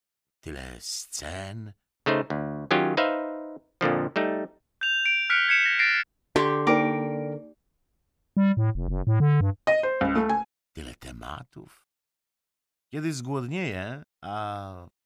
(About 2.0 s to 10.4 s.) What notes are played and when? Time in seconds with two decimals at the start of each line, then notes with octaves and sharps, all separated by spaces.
2.06 C#3 A3 D#4 C5
2.30 D2
2.71 D#3 F#3 C#4 F4 G4
2.97 D#4 B4 C5 E5 F5
3.81 F2 A#2 D3 F3
4.16 G3 A3 D#4
4.81 G6 F7
5.06 D7
5.30 F6 F#6 B6 C#7 D7 F7
5.48 G#6 B6 C#7 D7 E7
5.64 G#6 A#6
5.79 A6 A#6 C7 D7
6.36 D3 G4 C6 C#6
6.67 A#3 D#4 A#4 D5 G5 D6
8.37 G3
8.57 A2
8.75 F1
8.88 F#1
9.07 A2
9.20 D3
9.41 G2
9.67 D#5
9.83 C5
10.01 C#2
10.15 A3
10.29 G#5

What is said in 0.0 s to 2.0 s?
tyle scen,